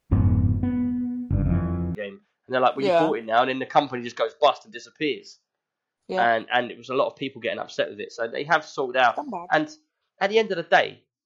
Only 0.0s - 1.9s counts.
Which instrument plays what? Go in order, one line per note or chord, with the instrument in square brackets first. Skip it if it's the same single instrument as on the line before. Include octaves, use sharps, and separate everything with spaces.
[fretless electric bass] F#1 F2 G#2 B3
B3
F#1 G2
F2 E3